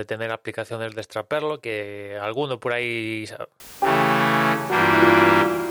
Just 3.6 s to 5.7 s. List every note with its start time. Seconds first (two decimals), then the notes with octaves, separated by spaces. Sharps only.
3.82 C#3 E3 A3 C#4 G4
4.70 G2 E3 G3 A#3 D4 F#4
4.81 F4
4.92 E4
5.02 F4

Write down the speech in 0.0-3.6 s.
de tener aplicaciones de extraperlo, que alguno por ahí,